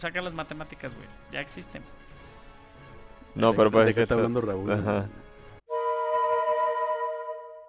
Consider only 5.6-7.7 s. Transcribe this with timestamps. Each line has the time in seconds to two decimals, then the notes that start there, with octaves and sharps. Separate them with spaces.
5.70 A#4 D#5 B5